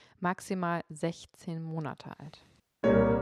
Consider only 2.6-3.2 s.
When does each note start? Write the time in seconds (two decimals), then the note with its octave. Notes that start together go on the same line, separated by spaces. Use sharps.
2.83 C2 A#2 G3 A#3 C#5